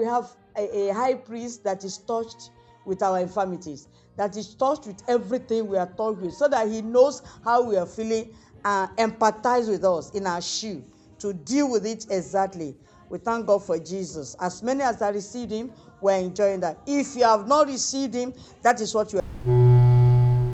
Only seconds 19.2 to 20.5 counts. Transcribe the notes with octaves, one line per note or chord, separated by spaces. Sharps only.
B2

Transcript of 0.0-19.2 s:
have a, a high priest that is touched with our infirmities, that is touched with everything we are touched with, so that he knows how we are feeling and empathize with us in our shoe to deal with it exactly. We thank God for Jesus. As many as are received him, we're enjoying that. If you have not received him, that is what you